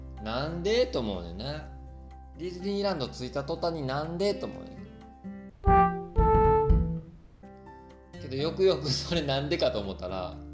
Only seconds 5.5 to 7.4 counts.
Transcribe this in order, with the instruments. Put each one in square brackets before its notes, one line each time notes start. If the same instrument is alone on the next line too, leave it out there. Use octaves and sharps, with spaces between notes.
[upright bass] F3 [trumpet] G4
[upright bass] E3 [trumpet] A4
[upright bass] E3
D3
E3